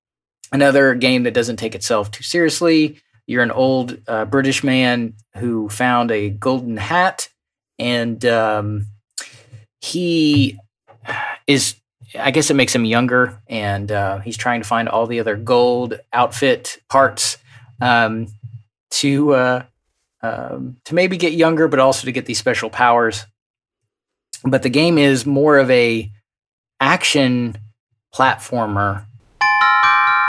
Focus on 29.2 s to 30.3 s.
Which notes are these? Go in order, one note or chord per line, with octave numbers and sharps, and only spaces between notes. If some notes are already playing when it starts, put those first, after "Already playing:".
G#5 C6 A6 D7
C6 E6 F6 A#6
C6 D6 G6 D7
F6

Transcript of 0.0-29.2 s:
another game that doesn't take itself too seriously you're an old uh, British man who found a golden hat, and um, he is. I guess it makes him younger, and uh, he's trying to find all the other gold outfit parts um, to uh, um, to maybe get younger, but also to get these special powers. But the game is more of a action platformer